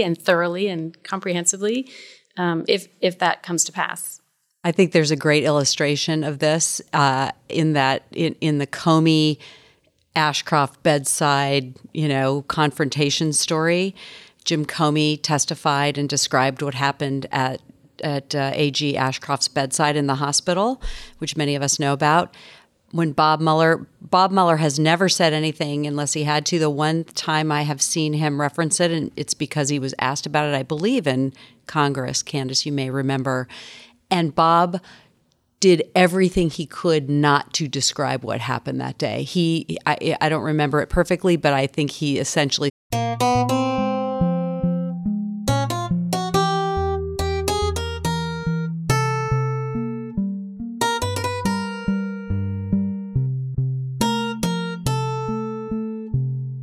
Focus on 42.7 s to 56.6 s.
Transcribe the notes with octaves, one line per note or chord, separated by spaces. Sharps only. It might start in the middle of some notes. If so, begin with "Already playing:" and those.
A#2 A#3
B3
A#2
C4
G#3
F3
F3
G#3
A#2 C#4
F4
F3
F#4
E3 G4
E2
E2 G4
G#4
E2
A#4
E3 A#4
E3
C3 A4
C3
A#3
G3
A#3
A#4
G2 B4
A#4
B4
G3 A#4
G3
G2
G3
C3
C3
A3 A#4
F3 A#4
C3 A4
A3
A3
C3